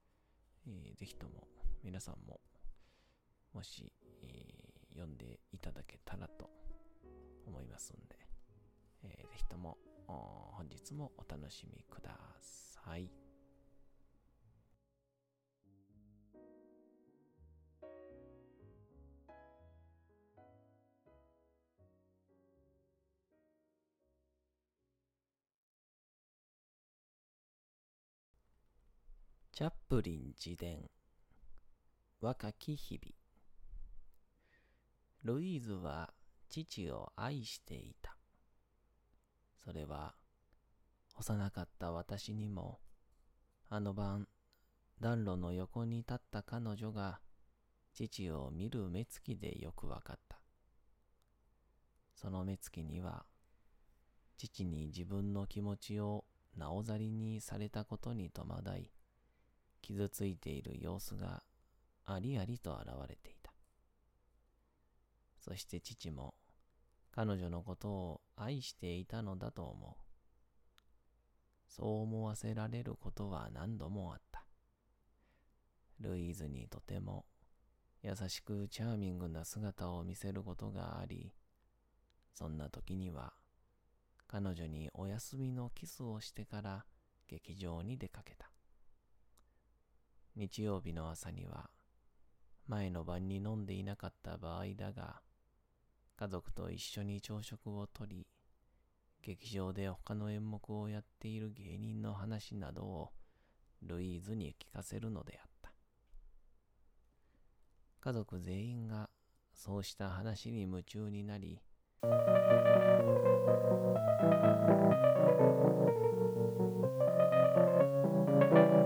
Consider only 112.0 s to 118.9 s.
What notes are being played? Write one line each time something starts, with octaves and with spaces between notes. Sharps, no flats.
A#2 D5
D#5
D5
F#3 D#5
D5
D#5
A#2 D5
D#5
D5
F#3 D#5
D5
A#2 C#5
C5
B4
F#3 C5
A#2 D#5
F#3
A2 E5
D#5
E3 G3 E5
D#5
A2 E5
E3 G3
C3 D#5
D5
D#3 F#3 C#5
B4
C3 A4
D#3 F#3
A#2 A#4
A4
A#4
F#3
A#2
F#3
C3 C5
D5
F3 D#5
D#5
C3 D#5
D5
F3 C#5
C5
C#3 C#5
E3 G3
C#3 D5
C#5
E3 G3 D5